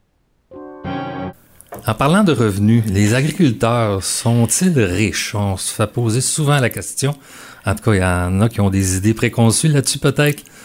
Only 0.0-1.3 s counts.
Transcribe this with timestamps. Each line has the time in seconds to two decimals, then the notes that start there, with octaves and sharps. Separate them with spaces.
0.51 D4 F#4 C5
0.84 F#2 C3 D#3 C#4 C5 G5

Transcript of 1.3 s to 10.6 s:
En parlant de revenus, les agriculteurs sont-ils riches? On se fait poser souvent la question. En tout cas, il y en a qui ont des idées préconçues là-dessus peut-être.